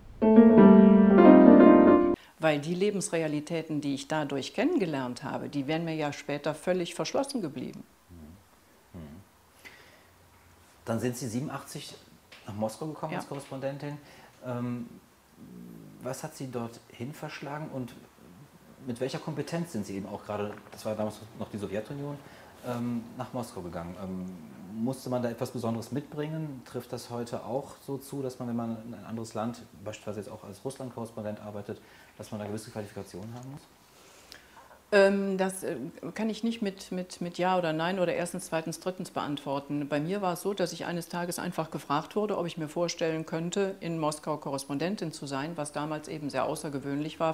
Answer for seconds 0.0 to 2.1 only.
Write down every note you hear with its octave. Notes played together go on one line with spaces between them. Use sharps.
A3
A#3
A3
G3
A3
G4
F4
C4 D#4
A#3 D4
F4
C4 D#4
D4 F4